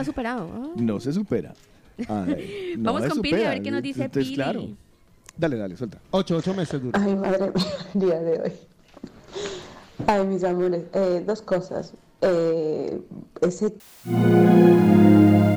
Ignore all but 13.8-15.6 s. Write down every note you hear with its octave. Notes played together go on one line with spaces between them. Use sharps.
A#2 F3 G#3 B3 F4 F#5
G#5
G#2 F3 G#3 D#4 F5